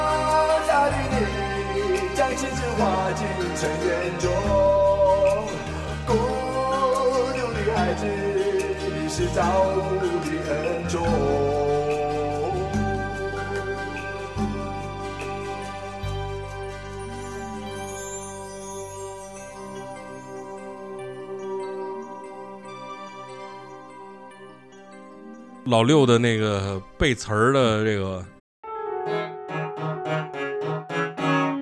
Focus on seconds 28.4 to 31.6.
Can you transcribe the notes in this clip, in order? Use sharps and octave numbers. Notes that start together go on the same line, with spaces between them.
A4
G#4
F#4
G#4
E3 G#3
D#3 F#3 G#4
B2 D#3
F#4
B2 D#3
C#3
B2 D#3
C#3 E3
D#3 F#3 C#4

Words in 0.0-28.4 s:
你，将青春化进尘缘中，孤独的孩子，你是造物的恩宠。老六的那个背词儿的这个